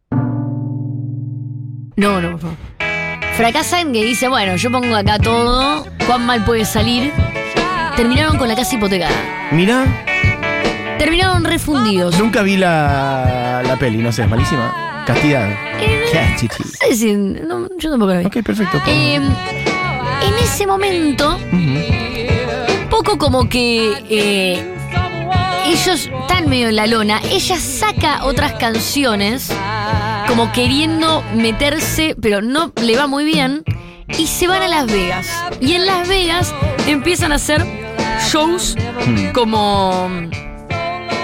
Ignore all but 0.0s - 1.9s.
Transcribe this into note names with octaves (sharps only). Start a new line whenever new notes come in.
A#2 C#3 B3 D4